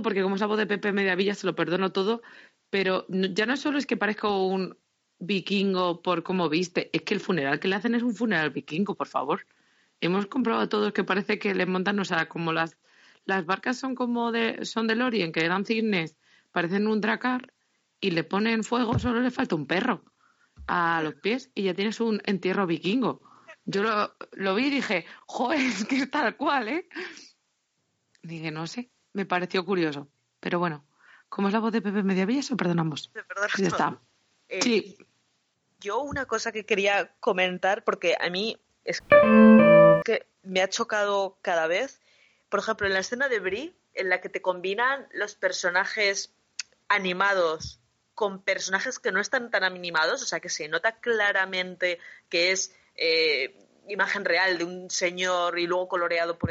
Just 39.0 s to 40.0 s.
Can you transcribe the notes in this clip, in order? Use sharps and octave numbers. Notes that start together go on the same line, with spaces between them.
D5
A3 C5
E3 D5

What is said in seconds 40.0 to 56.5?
que me ha chocado cada vez, por ejemplo, en la escena de Brie, en la que te combinan los personajes animados con personajes que no están tan animados, o sea, que se nota claramente que es eh, imagen real de un señor y luego coloreado por